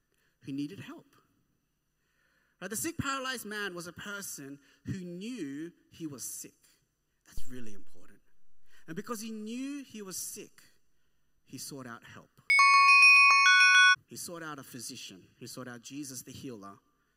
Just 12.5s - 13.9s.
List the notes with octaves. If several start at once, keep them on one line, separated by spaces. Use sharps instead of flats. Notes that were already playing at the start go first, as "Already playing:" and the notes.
Already playing: C#7
C#6
C#6
D#7
D#7
D#7
C#6
F#6
D#7
F#6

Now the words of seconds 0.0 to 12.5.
who needed help. Right, the sick, paralyzed man was a person who knew he was sick. That's really important. And because he knew he was sick, he sought out help.